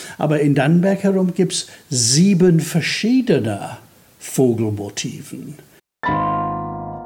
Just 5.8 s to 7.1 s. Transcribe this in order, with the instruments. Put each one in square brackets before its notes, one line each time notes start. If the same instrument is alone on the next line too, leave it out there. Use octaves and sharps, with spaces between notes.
[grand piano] G#1 B5 A6 [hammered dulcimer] A#3 B3 F4